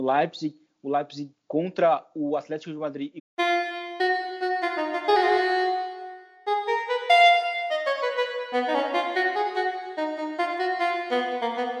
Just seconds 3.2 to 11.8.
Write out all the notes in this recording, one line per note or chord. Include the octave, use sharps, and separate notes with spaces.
F4
F#4
F#4
F4
D#4
F4
G#4
F#4
F4
F#4
G#4
A#4
B4
F5
D#5
C#5
B4
B4
B3
D#4
C#4
F4
F#4
G#4
F#4
D#4
D#4
F4
F#4
F4
B3
A#3
B3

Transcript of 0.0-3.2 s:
Leipzig o Leipzig contra o Atlético de Madrid e